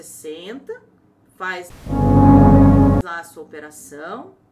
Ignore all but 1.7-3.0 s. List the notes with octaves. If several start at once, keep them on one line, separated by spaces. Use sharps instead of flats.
G1 F2 C#3 C#4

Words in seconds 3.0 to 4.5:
lá a sua operação